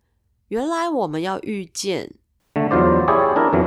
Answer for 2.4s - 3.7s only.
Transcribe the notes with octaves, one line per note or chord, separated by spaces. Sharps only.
D3 A3
E2 F#3 F4 C5 D5
E4 G4 G#4 C#5 D5
D4 E4 A#4
F2 E3 F#3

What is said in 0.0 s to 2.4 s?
原来我们要遇见